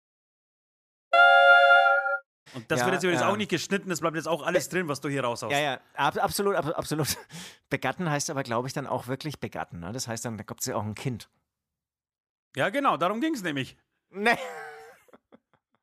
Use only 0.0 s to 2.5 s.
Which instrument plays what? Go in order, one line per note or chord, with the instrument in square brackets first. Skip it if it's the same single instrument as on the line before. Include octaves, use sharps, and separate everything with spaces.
[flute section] C#5 G5 F6 [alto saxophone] F5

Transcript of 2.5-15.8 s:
Und das ja, wird jetzt übrigens ähm, auch nicht geschnitten, das bleibt jetzt auch alles drin, was du hier raushaust. Ja, ja, ab, absolut, ab, absolut. Begatten heißt aber, glaube ich, dann auch wirklich begatten. Ne? Das heißt dann, da kommt sie auch ein Kind. Ja, genau, darum ging es nämlich. Nee.